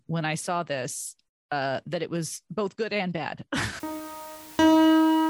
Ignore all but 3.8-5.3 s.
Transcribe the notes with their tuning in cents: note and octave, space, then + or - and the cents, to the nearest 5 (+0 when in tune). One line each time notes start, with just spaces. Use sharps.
D#4 +0
D#4 +35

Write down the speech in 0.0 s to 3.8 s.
when I saw this uh, that it was both good and bad.